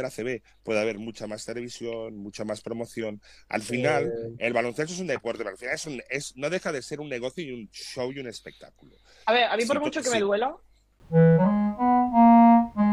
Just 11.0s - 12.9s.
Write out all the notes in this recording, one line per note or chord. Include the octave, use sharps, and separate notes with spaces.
E3
F#3
G#3
B3
A#3
G#3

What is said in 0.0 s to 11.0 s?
la CB puede haber mucha más televisión, mucha más promoción. Al final, eh. el baloncesto es un deporte, pero al final es, un, es no deja de ser un negocio y un show y un espectáculo. A ver, a mí por mucho que me duela,